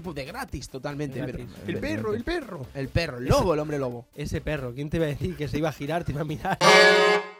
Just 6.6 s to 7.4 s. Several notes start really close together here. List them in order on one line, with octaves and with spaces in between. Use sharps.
F3 F#3 G#3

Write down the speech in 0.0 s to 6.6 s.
pues, de gratis, totalmente. Gratis. pero- El perro, el perro. el perro, el lobo, el hombre lobo. Ese perro, ¿quién te iba a decir que se iba a girar, te iba a mirar